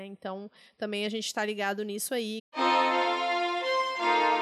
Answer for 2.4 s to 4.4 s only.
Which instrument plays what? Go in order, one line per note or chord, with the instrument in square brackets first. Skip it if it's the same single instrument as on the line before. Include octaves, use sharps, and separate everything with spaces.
[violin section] C4 D#4 F4 A4 D#5
F4 F5
C5 C6
A#3 D#4 F4 A4 F5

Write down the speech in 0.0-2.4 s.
Então, também a gente está ligado nisso aí.